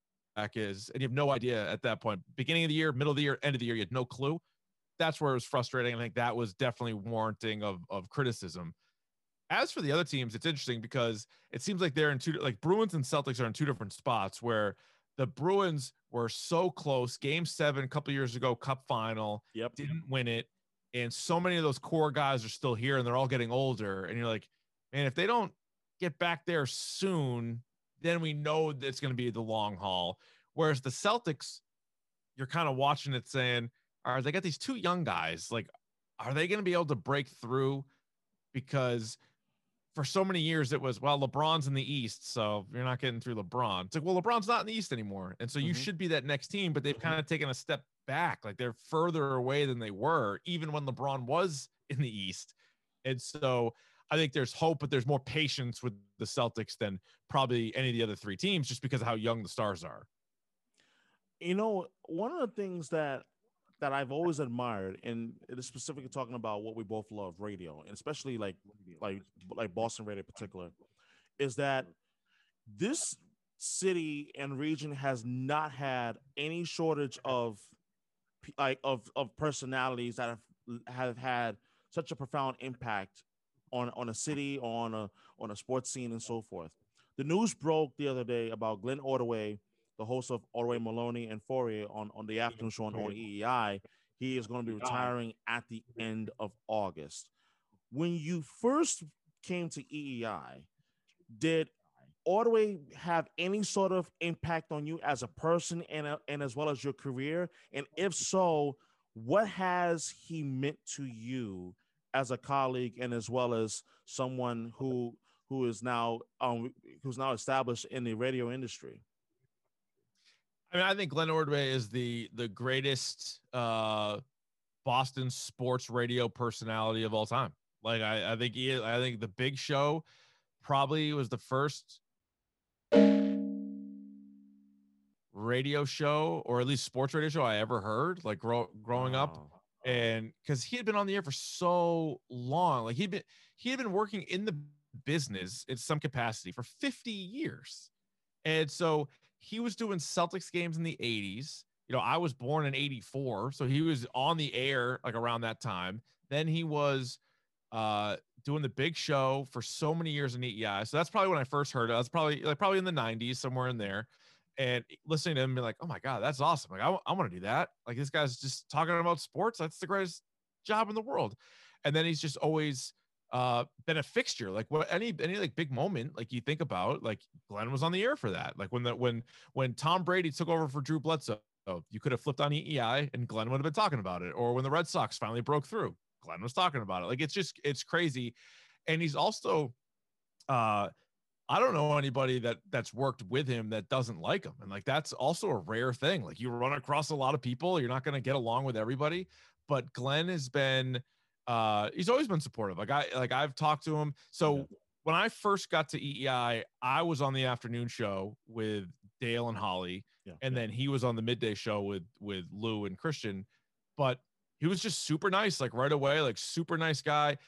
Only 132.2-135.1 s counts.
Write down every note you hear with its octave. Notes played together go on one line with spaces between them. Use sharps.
G#3 C#4 A#4 D5